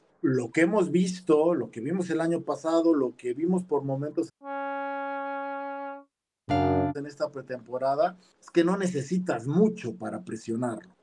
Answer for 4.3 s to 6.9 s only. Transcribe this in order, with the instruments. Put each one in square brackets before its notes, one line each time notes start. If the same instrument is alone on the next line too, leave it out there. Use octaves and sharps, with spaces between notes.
[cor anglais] C#4
[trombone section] F#2 [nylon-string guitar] C#3 D4 F5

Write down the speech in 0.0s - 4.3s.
lo que hemos visto, lo que vimos el año pasado, lo que vimos por momentos